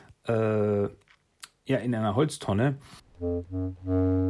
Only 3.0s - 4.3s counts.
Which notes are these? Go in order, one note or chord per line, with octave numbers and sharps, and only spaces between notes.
F2
F#2
F#2